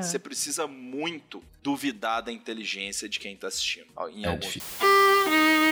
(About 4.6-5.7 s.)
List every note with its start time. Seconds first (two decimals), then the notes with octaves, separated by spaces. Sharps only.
4.81 G4
5.29 D#4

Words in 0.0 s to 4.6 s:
você precisa muito duvidar da inteligência de quem tá assistindo em é alguns difícil.